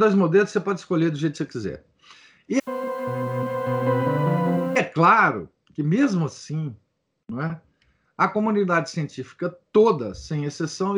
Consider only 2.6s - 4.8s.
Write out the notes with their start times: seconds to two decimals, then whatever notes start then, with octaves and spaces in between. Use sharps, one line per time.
2.67 B3 C5
2.87 B3
3.07 B2
3.27 B3
3.47 B3
3.67 B2
3.86 C4 B4
4.06 D3
4.26 F3
4.46 C4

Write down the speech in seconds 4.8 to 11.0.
é claro que mesmo assim, não é? A comunidade científica toda, sem exceção,